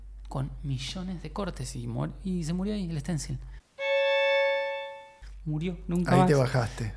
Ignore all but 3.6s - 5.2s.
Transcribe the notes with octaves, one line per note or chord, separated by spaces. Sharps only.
C#5 A5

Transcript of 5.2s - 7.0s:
Murió, nunca Ahí más. te bajaste.